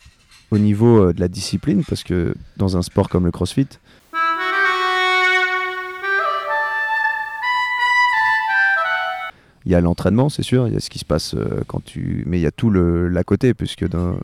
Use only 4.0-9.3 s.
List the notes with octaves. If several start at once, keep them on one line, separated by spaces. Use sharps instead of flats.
E4
F#4
G4
F#4
G4
E5
D5
A5
B5
B5
B5
A5
G5
E5
F#5